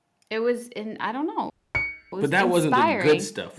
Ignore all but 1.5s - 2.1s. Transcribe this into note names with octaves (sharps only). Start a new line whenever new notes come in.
C#7